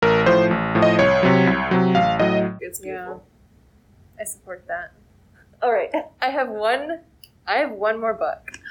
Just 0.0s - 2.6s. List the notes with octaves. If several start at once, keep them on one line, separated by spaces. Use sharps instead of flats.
A1 A#4
A2 F3 C5
A1
A2 F3
D#5
C2 C#5
C3 F#3
C2
C3 F#3
A1 F5
A2 F#3 D#5